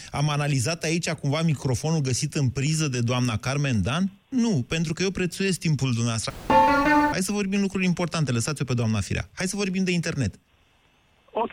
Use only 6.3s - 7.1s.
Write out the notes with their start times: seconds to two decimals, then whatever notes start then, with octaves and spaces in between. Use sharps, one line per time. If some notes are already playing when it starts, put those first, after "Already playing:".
6.50 C4 A5
6.67 C#4
6.85 D4